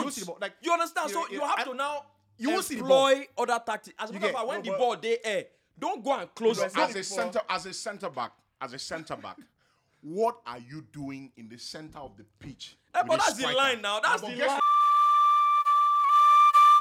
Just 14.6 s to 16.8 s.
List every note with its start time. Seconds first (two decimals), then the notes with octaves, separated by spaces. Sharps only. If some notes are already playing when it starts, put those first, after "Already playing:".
Already playing: D6
15.65 D6
16.04 C#6
16.09 D6
16.54 D6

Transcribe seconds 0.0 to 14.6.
won't see the ball. Like, you understand? you so know, you have I- to now you won't see the ball. employ other tactics. As a You matter of fact, when the ball they air, don't go and close. as a center as a center back as a center back what are you doing in the center of the pitch Eh, with but that's the line now, that's but the guess line.